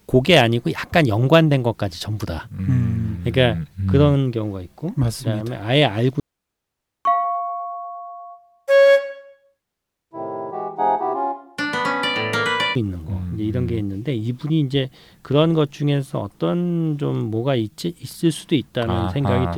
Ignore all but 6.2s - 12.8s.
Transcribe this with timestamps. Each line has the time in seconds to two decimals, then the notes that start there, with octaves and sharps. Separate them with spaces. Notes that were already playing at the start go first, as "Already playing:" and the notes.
7.05 F5 C#6
8.68 C#5
10.13 A2 C3 D#3 E4
10.52 E3 G#3 F#4 G4
10.78 C3 F3 A3 D#4 G#4 F#5
11.00 C3 B3 E4 F#4 G4
11.14 C#4 F4
11.58 D4
11.73 B3
11.85 C#4
12.03 D5
12.16 A2
12.33 A#3
12.46 B4
12.60 D5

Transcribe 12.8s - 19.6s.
있는 거 음, 이제 이런 게 음. 있는데 이분이 이제 그런 것 중에서 어떤 좀 뭐가 있지 있을 수도 있다는 아하. 생각이